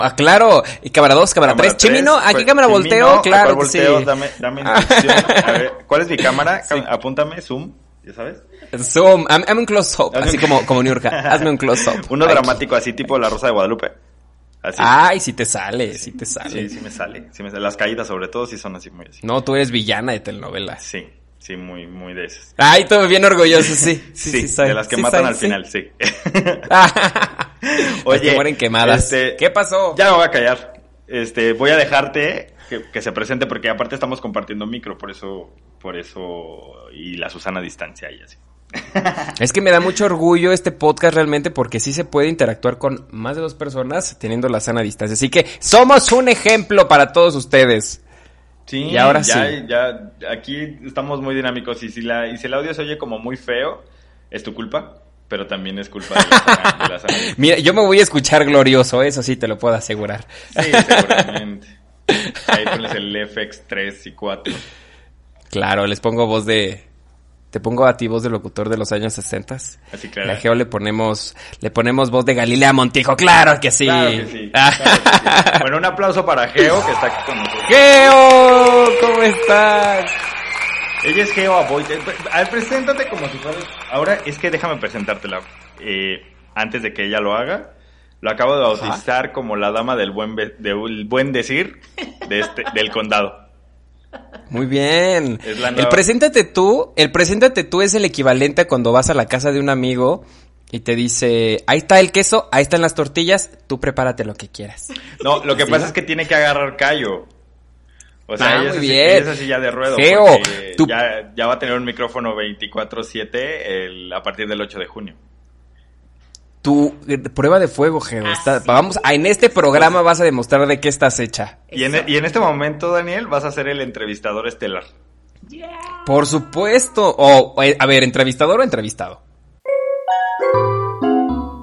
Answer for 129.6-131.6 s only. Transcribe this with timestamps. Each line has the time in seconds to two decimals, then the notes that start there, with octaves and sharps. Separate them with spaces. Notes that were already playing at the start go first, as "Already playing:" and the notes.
129.65 C5 C#5
130.08 F#5 A#5 G#6
130.39 F4 G4 B4 C5 C#6
130.54 A2 G4 B5 D6
131.01 C4 E4 G#4 F5 F#5
131.29 C#2 B3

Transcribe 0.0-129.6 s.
ah, claro. Y cámara 2, cámara 3. tres, Chimino, ¿a qué pues, cámara volteo? ¿a Claro que volteo? sí. Dame, dame instrucción. A ver, ¿cuál es mi cámara? Apúntame, zoom, ya sabes. Zoom, hazme un close-up, así un- como, como New York. Hazme un close-up. Uno Aquí. dramático así tipo La Rosa de Guadalupe. Así. Ay, sí te sale, sí te sale. Sí, sí me sale. Sí me sale. Las caídas sobre todo sí son así muy así. No, tú eres villana de telenovelas. Sí, sí, muy, muy de esas. Ay, todo bien orgulloso, sí. Sí, Sí, sí, soy. de las que matan soy, al final, sí. Las que mueren quemadas. este, ¿Qué pasó? Ya me voy a callar. Este, voy a dejarte que, que se presente porque aparte estamos compartiendo micro, por eso, por eso, y la Susana a distancia y así. Es que me da mucho orgullo este podcast realmente porque sí se puede interactuar con más de dos personas teniendo la sana distancia. Así que somos un ejemplo para todos ustedes. Sí, Y ahora ya, sí. ya, aquí estamos muy dinámicos y si, la, y si el audio se oye como muy feo, es tu culpa, pero también es culpa de la sana- de la sana Mira, yo me voy a escuchar glorioso, eso sí te lo puedo asegurar. Sí, seguramente. Ahí pones el FX3 y 4. Claro, les pongo voz de... Te pongo a ti voz de locutor de los años 60. Así claro. La Geo le ponemos, le ponemos voz de Galilea Montijo, claro que sí. Claro que sí. claro que sí. Bueno, un aplauso para Geo, que está aquí con nosotros. Geo, ¿cómo estás? Ella es Geo Aboy. Preséntate como si fueras... Ahora, es que déjame presentártela. Eh, antes de que ella lo haga, lo acabo de bautizar como la dama del buen, del buen decir de este, del condado. Muy bien. Es la El preséntate tú, el preséntate tú es el equivalente a cuando vas a la casa de un amigo y te dice, ahí está el queso, ahí están las tortillas, tú prepárate lo que quieras. No, lo que Sí. pasa es que tiene que agarrar callo. O sea, Ah, ella, muy es así, bien. ella es así ya de ruedo. Geo, tú- ya, ya va a tener un micrófono 24-7 el- a partir del 8 de junio. Tu eh, prueba de fuego, Geo. está- Así vamos, a- en este programa vas a demostrar de qué estás hecha. Y en, y en este momento, Daniel, vas a ser el entrevistador estelar. Por supuesto. O, eh, a ver, ¿entrevistador o entrevistado?